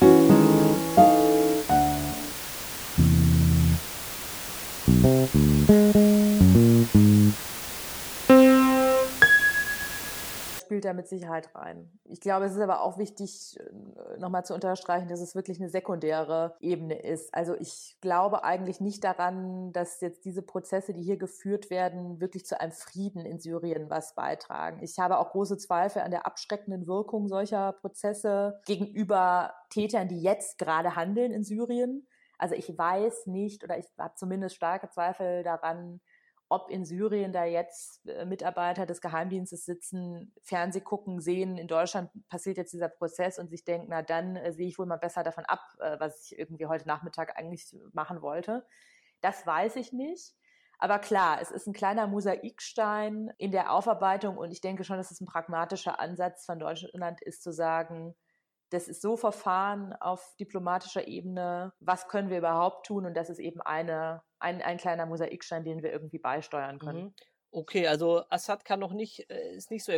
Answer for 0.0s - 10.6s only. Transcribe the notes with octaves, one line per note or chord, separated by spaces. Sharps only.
E3 C#4 F#4
D#3 G#3 A4
D#4 A4 F5
D2 F#5
E2 C3 E3 A#3
B1
C3
D2
G#3
G#3
F#2
A#2
G#2
C4
G#6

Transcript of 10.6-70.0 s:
spielt da mit Sicherheit rein. Ich glaube, es ist aber auch wichtig, äh, nochmal zu unterstreichen, dass es wirklich eine sekundäre Ebene ist. Also ich glaube eigentlich nicht daran, dass jetzt diese Prozesse, die hier geführt werden, wirklich zu einem Frieden in Syrien was beitragen. Ich habe auch große Zweifel an der abschreckenden Wirkung solcher Prozesse gegenüber Tätern, die jetzt gerade handeln in Syrien. Also ich weiß nicht oder ich habe zumindest starke Zweifel daran, ob in Syrien da jetzt äh, Mitarbeiter des Geheimdienstes sitzen, Fernseh gucken, sehen, in Deutschland passiert jetzt dieser Prozess und sich denken, na dann äh, sehe ich wohl mal besser davon ab, äh, was ich irgendwie heute Nachmittag eigentlich machen wollte. Das weiß ich nicht. Aber klar, es ist ein kleiner Mosaikstein in der Aufarbeitung und ich denke schon, dass es ein pragmatischer Ansatz von Deutschland ist zu sagen, das ist so verfahren auf diplomatischer Ebene, was können wir überhaupt tun? Und das ist eben eine, ein, ein kleiner Mosaikstein, den wir irgendwie beisteuern können. Mhm. Okay, also Assad kann noch nicht, äh, ist nicht so, er